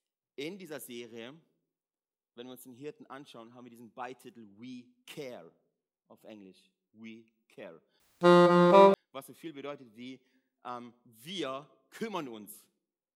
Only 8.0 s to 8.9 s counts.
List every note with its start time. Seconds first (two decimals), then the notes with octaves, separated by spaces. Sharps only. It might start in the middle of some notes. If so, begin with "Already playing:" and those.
8.24 F3
8.47 F3
8.72 G3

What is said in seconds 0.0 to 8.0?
in dieser Serie, wenn wir uns den Hirten anschauen, haben wir diesen Beititel We Care auf Englisch. We Care.